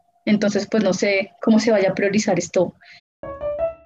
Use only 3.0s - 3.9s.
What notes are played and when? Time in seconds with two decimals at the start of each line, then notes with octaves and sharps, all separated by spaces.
3.23 C#5
3.41 D5
3.59 E5